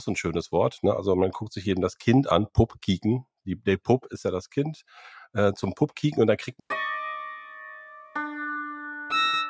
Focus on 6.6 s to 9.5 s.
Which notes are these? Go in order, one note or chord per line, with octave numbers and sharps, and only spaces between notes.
D5 D#5 C#6
D4
E6 A#6